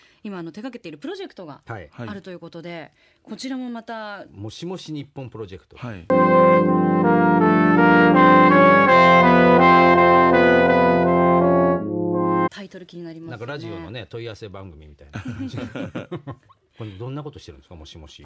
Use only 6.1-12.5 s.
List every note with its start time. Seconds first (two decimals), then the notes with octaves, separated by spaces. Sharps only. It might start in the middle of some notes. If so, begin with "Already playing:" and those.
Already playing: G2 D3 F3 C4 C5
6.67 C4 C5
7.04 A#3 A#4
7.40 A3 A4
7.76 A#3 A#4
8.14 C4 C5
8.50 C#4 C#5
8.86 F2 C3 F3 C4 C5
9.22 B3 B4
9.59 C4 C5
9.95 C4 C5
10.32 B3 B4
10.68 B3 B4
11.04 C4 C5
11.41 C#4 C#5
11.78 G#2 F3
12.14 C4 C5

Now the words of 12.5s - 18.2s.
タイトル気になりますね。なんかラジオのね問い合わせ番組みたいなこれどんなことしてるんですか？もしもし。